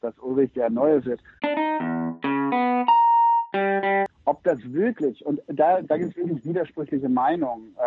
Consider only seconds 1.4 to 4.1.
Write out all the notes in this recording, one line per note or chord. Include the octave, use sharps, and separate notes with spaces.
D4
D#4
E2
C#3
B3
A#5
G3
G3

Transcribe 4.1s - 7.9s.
ob das wirklich, und da, da gibt es wirklich widersprüchliche Meinungen.